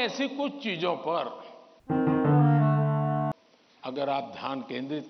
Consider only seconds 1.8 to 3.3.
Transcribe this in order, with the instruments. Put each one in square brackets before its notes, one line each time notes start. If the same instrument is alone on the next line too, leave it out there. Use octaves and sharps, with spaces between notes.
[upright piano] D#3 [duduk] C4
[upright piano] D#3 [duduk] C4
[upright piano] D3 [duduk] B3
[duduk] A#3
A3
A3